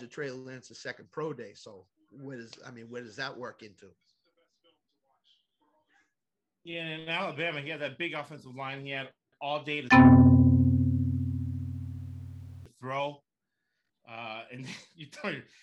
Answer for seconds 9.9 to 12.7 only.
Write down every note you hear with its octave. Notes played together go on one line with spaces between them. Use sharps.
F#2 C3 B3 C4 G5 A6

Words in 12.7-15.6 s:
throw. Uh, and you turn